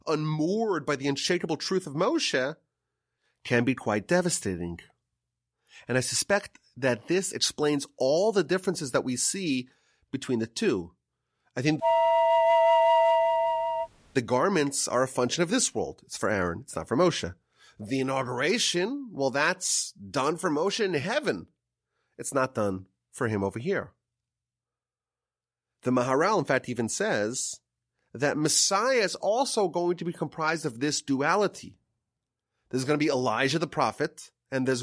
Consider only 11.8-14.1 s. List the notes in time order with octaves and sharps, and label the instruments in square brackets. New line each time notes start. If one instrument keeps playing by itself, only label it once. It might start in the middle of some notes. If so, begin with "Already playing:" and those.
[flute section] E5 A#5